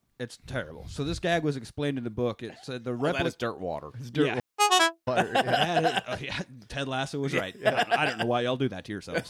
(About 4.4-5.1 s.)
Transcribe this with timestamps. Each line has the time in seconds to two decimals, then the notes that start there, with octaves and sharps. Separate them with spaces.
4.59 G#4
4.71 F#4
4.79 E4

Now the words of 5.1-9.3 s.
water. Yeah. That is- oh, yeah, Ted Lasso was right. I, don't, I don't know why y'all do that to yourselves.